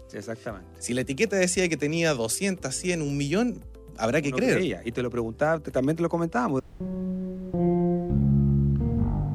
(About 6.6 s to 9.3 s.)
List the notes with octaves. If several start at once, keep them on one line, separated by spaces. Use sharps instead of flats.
F#3
F3
C#2
D#1 A#3
G1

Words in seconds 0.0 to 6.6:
Exactamente. Si la etiqueta decía que tenía 200, 100, un millón, habrá que Uno creer. creía, Y te lo preguntaba, te- también te lo comentábamos.